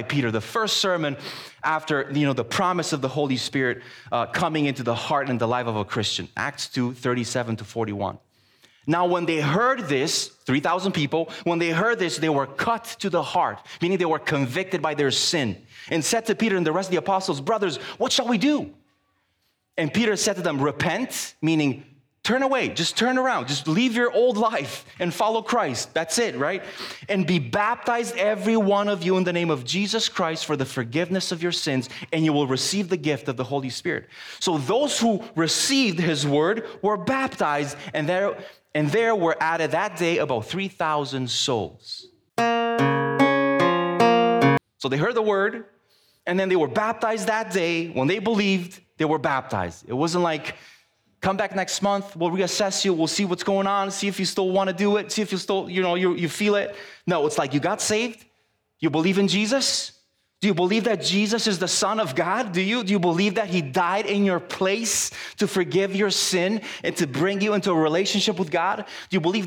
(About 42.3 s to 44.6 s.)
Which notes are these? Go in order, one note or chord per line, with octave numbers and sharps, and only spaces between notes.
A#3
C#3
C#4
F3
A#3
C#3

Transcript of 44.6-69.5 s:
So they heard the word, and then they were baptized that day. When they believed, they were baptized. It wasn't like, Come back next month. We'll reassess you. We'll see what's going on. See if you still want to do it. See if you still, you know, you, you feel it. No, it's like you got saved. You believe in Jesus. Do you believe that Jesus is the Son of God? Do you? Do you believe that He died in your place to forgive your sin and to bring you into a relationship with God? Do you believe